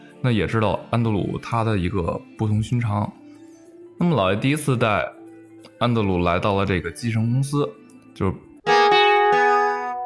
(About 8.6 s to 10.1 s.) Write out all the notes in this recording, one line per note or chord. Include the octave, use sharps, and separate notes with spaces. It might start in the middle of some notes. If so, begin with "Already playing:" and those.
A#3 B3 G#4
F#4
B3